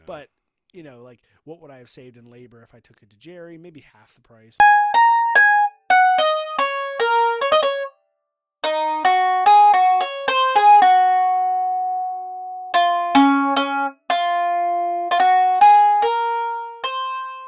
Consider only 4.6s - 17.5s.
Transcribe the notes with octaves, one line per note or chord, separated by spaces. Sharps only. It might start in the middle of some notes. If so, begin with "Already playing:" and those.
Already playing: G#5
A#5
G#5
F#5
D#5
C#5
A#4
C#5
D#5
C#5
D#4
F#4
G#4
F#4
C#5
C5
G#4
F#4
F4
C#4
C#4
F4
F4
F#4
G#4
A#4
C5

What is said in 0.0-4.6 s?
but you know, like what would I have saved in labor if I took it to Jerry? Maybe half the price.